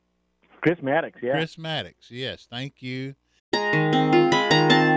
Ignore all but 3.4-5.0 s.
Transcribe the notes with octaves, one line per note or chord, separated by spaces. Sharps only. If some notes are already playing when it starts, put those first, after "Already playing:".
G#3 A#5
D#3
C4
F4
G#3 B5
D#3 A#5
C4 A5